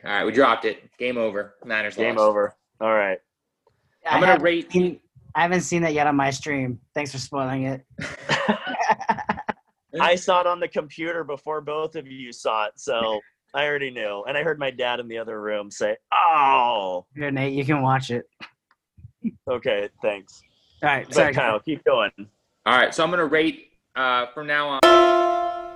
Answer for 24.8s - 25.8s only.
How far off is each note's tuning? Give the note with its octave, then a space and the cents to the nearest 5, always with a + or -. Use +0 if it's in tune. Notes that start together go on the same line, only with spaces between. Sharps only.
F4 +0 E5 +10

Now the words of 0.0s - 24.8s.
All right, we dropped it. Game over. Niners game lost. over. All right. I I'm gonna rate. seen- I haven't seen that yet on my stream. Thanks for spoiling it. I saw it on the computer before both of you saw it, so I already knew. And I heard my dad in the other room say, "Oh, Here, Nate, you can watch it. okay, thanks." All right, But sorry. Kyle, keep going. All right, so I'm gonna rate uh, from now on.